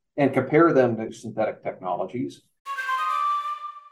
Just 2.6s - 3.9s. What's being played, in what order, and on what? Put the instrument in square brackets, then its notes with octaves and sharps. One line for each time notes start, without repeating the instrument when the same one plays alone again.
[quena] C#6
G6
C6
D#6
D6